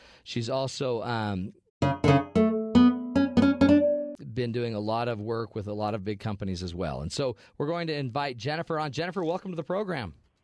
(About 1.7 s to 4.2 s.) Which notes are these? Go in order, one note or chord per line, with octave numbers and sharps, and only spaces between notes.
C#3
D3
C#3
A3
B3
C#4
B3
C#4
C#4
D4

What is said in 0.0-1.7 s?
She's also um,